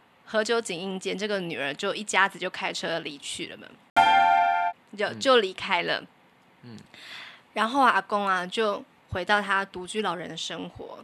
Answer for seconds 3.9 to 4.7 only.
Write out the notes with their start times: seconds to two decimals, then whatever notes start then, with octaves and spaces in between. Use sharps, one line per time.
3.96 F5 G5 A5